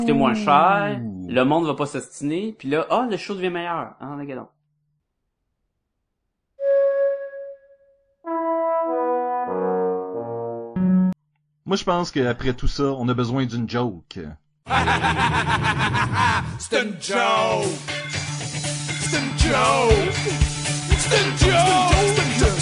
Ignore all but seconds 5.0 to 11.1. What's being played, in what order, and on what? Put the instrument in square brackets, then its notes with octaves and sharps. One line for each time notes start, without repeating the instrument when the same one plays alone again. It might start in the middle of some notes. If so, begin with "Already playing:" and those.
[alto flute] C#5
[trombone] E4
B3
F#2
A#2
[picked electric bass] F#3